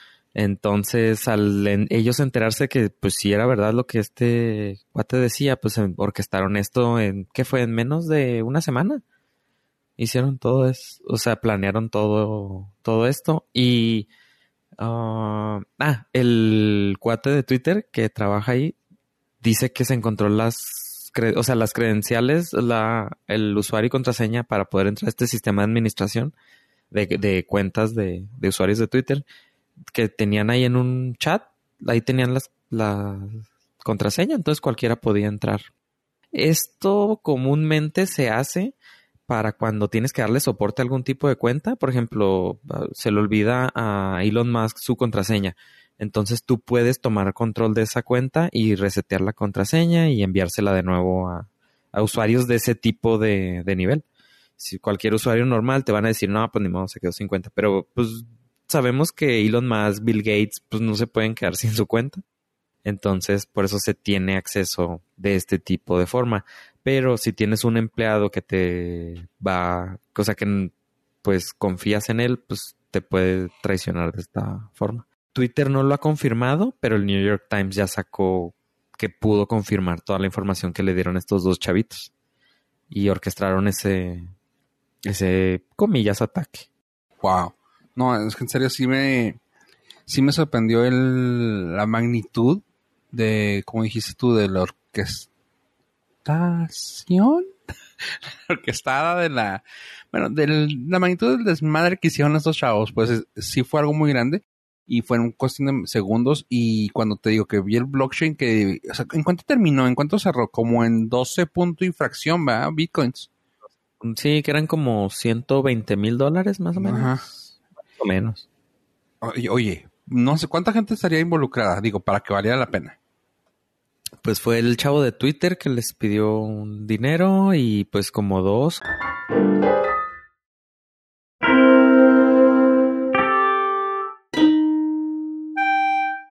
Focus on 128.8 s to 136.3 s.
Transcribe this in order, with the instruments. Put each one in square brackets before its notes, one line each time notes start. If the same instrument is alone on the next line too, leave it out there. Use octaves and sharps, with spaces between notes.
[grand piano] G#6 A6
B5 C#6 F6 A6 C7
A#2 D3 G3 A3 B3
G4 G#4 B4 C5 D5
D#6 A6 B6
[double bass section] C4 [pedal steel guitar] E4 A#4 C5
[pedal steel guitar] G4 A4
[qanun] D#4 B5
[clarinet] G5